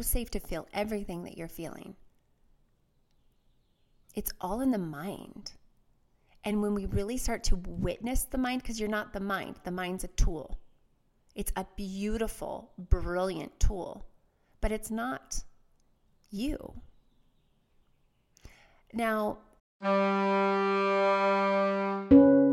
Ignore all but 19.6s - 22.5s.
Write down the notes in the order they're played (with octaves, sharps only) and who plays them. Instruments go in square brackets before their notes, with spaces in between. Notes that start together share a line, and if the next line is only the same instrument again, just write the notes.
[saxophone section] G3
[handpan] C#4 B4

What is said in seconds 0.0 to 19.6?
safe to feel everything that you're feeling. It's all in the mind. And when we really start to witness the mind, because you're not the mind, the mind's a tool. It's a beautiful, brilliant tool, but it's not you. Now,